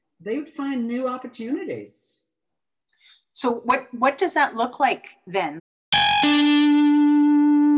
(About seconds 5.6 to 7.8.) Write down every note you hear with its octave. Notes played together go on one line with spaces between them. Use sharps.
G5 G#5
D4